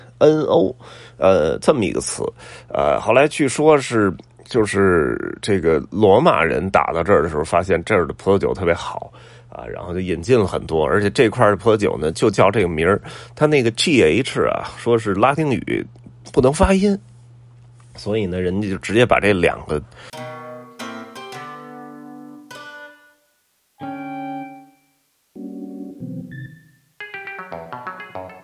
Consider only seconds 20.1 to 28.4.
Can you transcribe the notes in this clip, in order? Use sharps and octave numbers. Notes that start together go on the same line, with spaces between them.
B2 D#3
A2 A#3 C4 E5
G4 C5
D3 B3
D4 B4
D3 C#4 G5
G3 A#3 C#4 D4 F#4
B2 D3 E3 F#3 B3 C4
C3 D#3 A6
G#4
G4
G4
F#3
E2
B2
F#3
G#4
F#2
A4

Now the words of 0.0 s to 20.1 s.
N O，呃，这么一个词。呃，后来据说是就是这个罗马人打到这儿的时候，发现这儿的葡萄酒特别好。啊，然后就引进了很多，而且这块的葡萄酒呢，就叫这个名儿。它那个 G H 啊，说是拉丁语，不能发音。所以呢，人家就直接把这两个